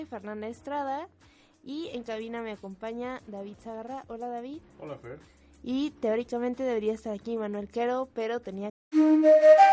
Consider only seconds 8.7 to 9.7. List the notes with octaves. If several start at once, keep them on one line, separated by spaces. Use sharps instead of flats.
D#4
D#5
D#5
G5